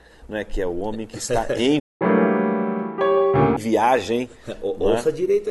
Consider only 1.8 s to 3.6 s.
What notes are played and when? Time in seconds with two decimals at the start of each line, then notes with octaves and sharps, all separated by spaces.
2.01 E3 F#3 G3 A3 A#3 D4
2.98 G4 C#5
3.33 D2 A#2 C#3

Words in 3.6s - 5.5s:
viagem. Ouça né? direito